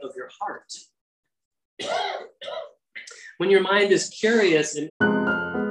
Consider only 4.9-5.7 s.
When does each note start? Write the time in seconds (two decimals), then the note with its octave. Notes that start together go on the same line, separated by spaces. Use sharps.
5.00 C3 F3 G#3 B3 F#6
5.27 F2 F6
5.54 G#3 B3